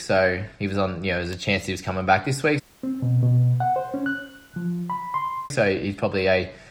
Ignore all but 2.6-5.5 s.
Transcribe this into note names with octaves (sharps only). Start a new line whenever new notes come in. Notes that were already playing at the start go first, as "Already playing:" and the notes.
C4
B2
B2
F#5
C5
C#4
F#6
F3
B5
C6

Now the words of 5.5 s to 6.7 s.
So he's probably a,